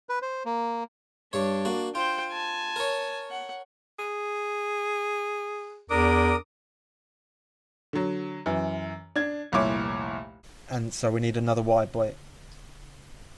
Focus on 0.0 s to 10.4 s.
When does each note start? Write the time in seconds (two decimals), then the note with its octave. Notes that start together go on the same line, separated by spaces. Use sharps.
0.09 B4
0.22 C5
0.46 A#3
1.33 G2 D4 C#5
1.65 A#3 F#4
1.95 F4 C5 G5
2.32 G#5 A5
2.76 A#4 C#5
3.31 F#5
3.99 G#4
5.90 E2 D4 A#4 D6 D#6
7.93 D3 F#3
8.46 F#2 E3
9.16 D4 G#6
9.52 F1 C2 A#2 E4 C#5 D6